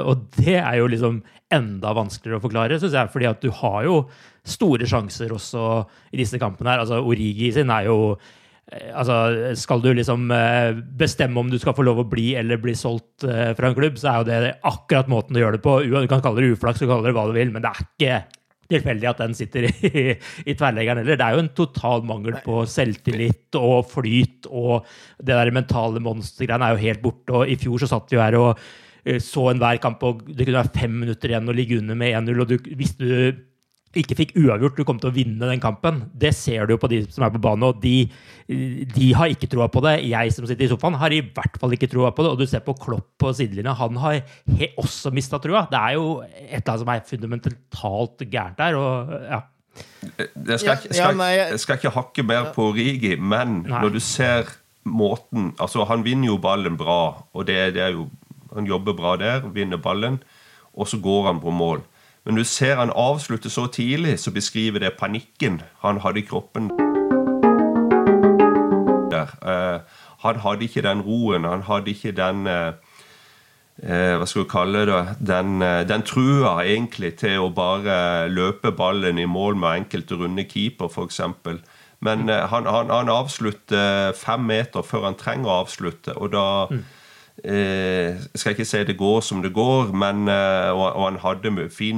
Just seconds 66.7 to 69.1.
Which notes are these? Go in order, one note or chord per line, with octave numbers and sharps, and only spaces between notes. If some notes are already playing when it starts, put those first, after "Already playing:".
Already playing: F4
D4 G#4
G4
C4
C4
A#3 G#4
D#4
A#3
F#4 G#4
G#3 G4
G#3 G4
D4 G#4
D4 G#4
G3 G4
C4 G#4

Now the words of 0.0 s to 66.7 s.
og det, er jo liksom enda vanskeligere å forklare, syns jeg. fordi at du har jo store sjanser også i disse kampene her. Altså, Origi sin er jo eh, Altså, skal du liksom eh, bestemme om du skal få lov å bli eller bli solgt eh, fra en klubb, så er jo det akkurat måten du gjør det på. Du kan kalle det uflaks, du kan kalle det hva du vil, men det er ikke tilfeldig at den sitter i, i tverrleggeren heller. Det er jo en total mangel på selvtillit og flyt, og det der mentale monstergreiene er jo helt borte. og I fjor så satt vi her og eh, så enhver kamp, og det kunne være fem minutter igjen å ligge under med 1-0, og du, hvis du ikke fikk uavgjort, du kom til å vinne den kampen. Det ser du jo på de som er på banen, og de, de har ikke troa på det. Jeg som sitter i sofaen, har i hvert fall ikke troa på det. Og du ser på Klopp på sidelinja, han har også mista trua. Det er jo et eller annet som er fundamentalt gærent der. og ja. Jeg skal, ikke, skal, jeg skal ikke hakke mer på Rigi, men Nei. når du ser måten altså Han vinner jo ballen bra, og det, det er jo, han jobber bra der, vinner ballen, og så går han på mål. Men du ser han avslutte så tidlig, så beskriver det panikken han hadde i kroppen